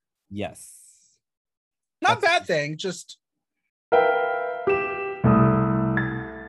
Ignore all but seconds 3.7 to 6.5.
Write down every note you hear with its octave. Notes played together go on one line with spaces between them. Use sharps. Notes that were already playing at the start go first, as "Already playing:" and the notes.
A#4 B4 E5 F5 G5
G4 E7
C2 A3 D#6
A6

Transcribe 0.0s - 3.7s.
Yes. Not That's- bad thing, just